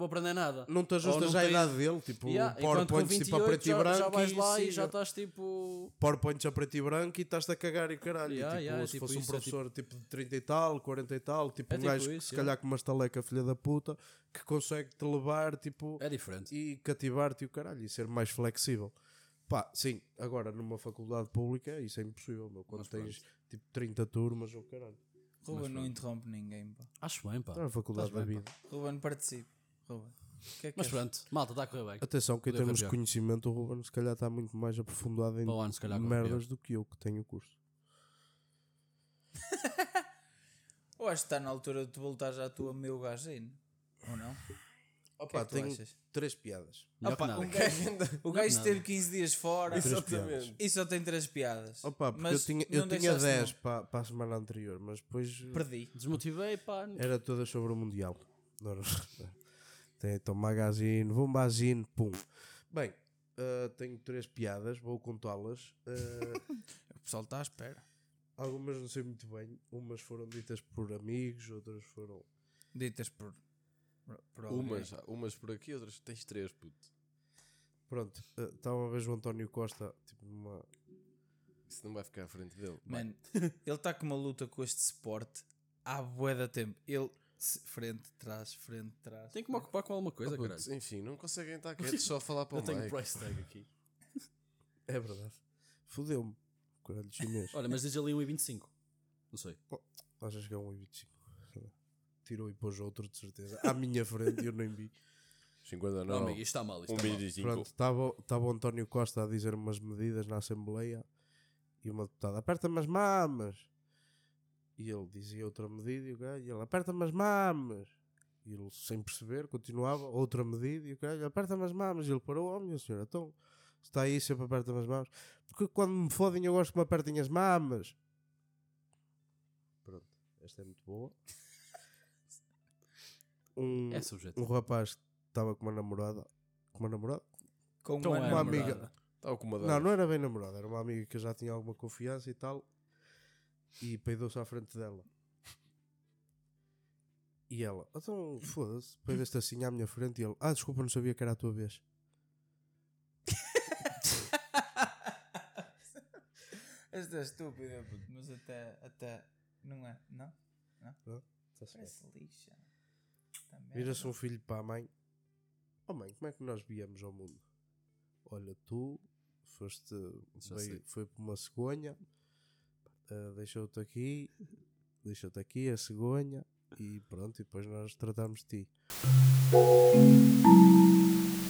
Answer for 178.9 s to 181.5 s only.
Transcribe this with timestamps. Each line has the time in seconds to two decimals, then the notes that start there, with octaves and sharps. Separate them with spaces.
179.04 C3
179.52 F#4 A4 B4 F5 F#5 G#5
179.92 C#3 A3 C4
180.44 F#3 G#3 E4 A5 A#5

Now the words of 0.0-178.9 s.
aprender nada. Não te ajustas não já à tens- idade dele, tipo, Yeah, PowerPoints tipo a preto e já, branco. já vais e lá e sim, já estás tipo. PowerPoints a preto e branco e estás-te a cagar e caralho. E, Yeah, tipo, yeah, se tipo fosse um isso, é professor tipo de 30 e tal, 40 e tal, tipo É um tipo gajo que isso, se calhar com uma estaleca filha da puta que consegue te levar tipo, É diferente. e cativar-te e o caralho e ser mais flexível. Pá, sim, agora numa faculdade pública isso é impossível, meu. Quando tens tipo 30 turmas ou caralho. Ruben não interrompe ninguém. Pá. Acho bem, pá. É a faculdade Estás da bem, vida. Ruben participe. Ruben. O que é que Mas és? pronto, malta, está a correr bem. Atenção que em Podia termos de conhecimento o Ruben se calhar está muito mais aprofundado em Para o ano, se calhar, merdas do que eu que tenho o curso. Eu acho que está na altura de tu voltares à tua meu gajinho. Ou não? É Pá, que tu tenho achas? três piadas. Opa, nada. o gajo, o gajo esteve 15 dias fora Exatamente. e só tem 3 piadas. Opa, porque Mas eu tinha, eu tinha deixaste 10 para, para a semana anterior, mas depois não. Perdi. Desmotivei, pá. era toda sobre o Mundial. Então magazine, vou magazine, pum. Bem, ah, tenho três piadas, vou contá-las. Ah, O pessoal está à espera. algumas não sei muito bem. Umas foram ditas por amigos, outras foram. Ditas por. Umas, umas por aqui, outras tens três, puto. Pronto, ah, estava uma vez o António Costa, tipo, numa. Isso não vai ficar à frente dele. Man, ele está com uma luta com este suporte há bué da tempo. Ele se- frente, trás, frente, trás. Tem que me ocupar com alguma coisa, Putz, caralho. enfim, não conseguem estar quietos só a falar para o Eu tenho Mike. price tag aqui. É verdade. Fodeu-me. Caralho chinês. Olha, mas diz ali 1,25. Não sei. Achas que é um 1,25? Tirou e pôs outro, de certeza. À minha frente, eu nem vi. 50 Não, não. amigo, isto está mal. Isto Um está mal. Pronto, estava estava o António Costa a dizer umas medidas na Assembleia e uma deputada aperta-me as mamas. E ele dizia outra medida e o gajo, e ele aperta-me as mamas. E ele, sem perceber, continuava outra medida e o gajo aperta-me as mamas. E ele parou, oh minha senhora, então está aí sempre aperta-me as mamas. Porque quando me fodem eu gosto que me apertem as mamas. Pronto, esta é muito boa. Um, É subjetivo. um rapaz que estava com uma namorada. Com uma namorada? Com Então uma, é uma namorada. amiga. Estava com uma Não, não era bem namorada, era uma amiga que eu já tinha alguma confiança e tal. E peidou-se à frente dela. E ela, então foda-se, peidaste assim à minha frente. E ele, ah, desculpa, não sabia que era a tua vez. Esta é estúpida, mas até, até. Não é? Não? Tá-se bem. Parece lixa. Tá merda. Vira-se um filho para a mãe. Oh mãe, como é que nós viemos ao mundo? Olha, tu foste, veio, foi para uma cegonha, ah, deixou-te aqui, deixou-te aqui a cegonha e pronto, e depois nós tratamos de ti.